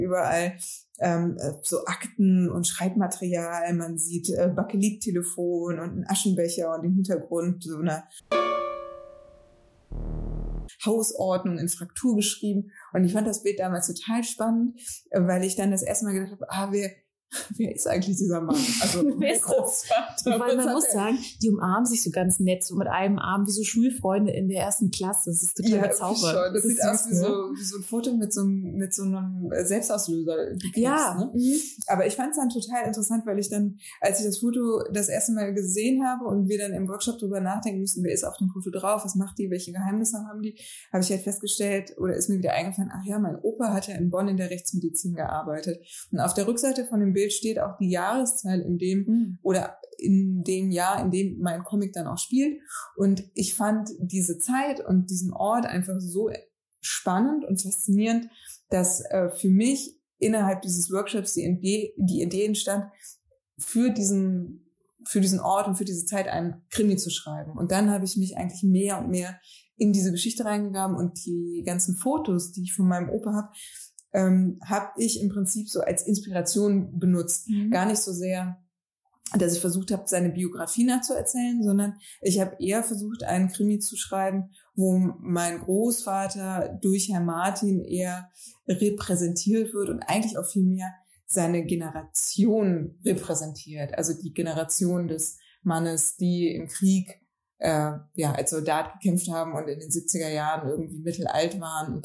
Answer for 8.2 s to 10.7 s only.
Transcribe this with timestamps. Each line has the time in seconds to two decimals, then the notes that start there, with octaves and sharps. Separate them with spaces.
8.32 F4 C#5 D5
9.91 D#1